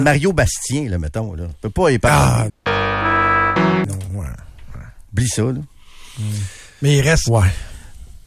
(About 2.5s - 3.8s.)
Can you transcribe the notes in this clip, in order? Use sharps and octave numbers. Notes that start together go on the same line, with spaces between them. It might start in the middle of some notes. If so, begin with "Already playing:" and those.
G1 A#4
E4
F#2 E3 F#3